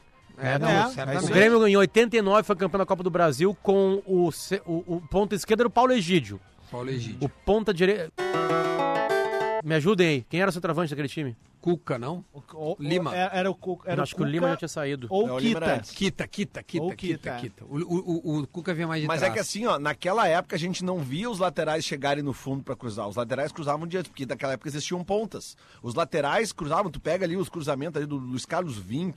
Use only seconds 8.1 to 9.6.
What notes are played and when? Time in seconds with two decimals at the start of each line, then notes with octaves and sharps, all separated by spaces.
8.18 G3 F#4
8.34 E3
8.49 E3
8.64 E3
8.79 C#4
8.95 A3
9.09 A3 G4
9.24 A3
9.32 G4
9.40 A3